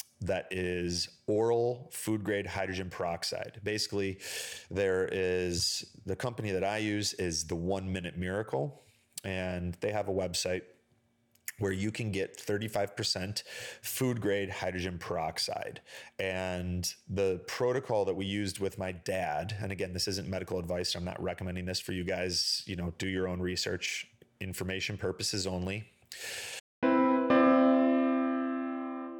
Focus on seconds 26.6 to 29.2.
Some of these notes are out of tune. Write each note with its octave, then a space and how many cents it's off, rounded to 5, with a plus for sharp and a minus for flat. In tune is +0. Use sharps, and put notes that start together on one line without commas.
C4 +0 E4 +0 B4 +0
C4 +0 E4 +35 D5 +25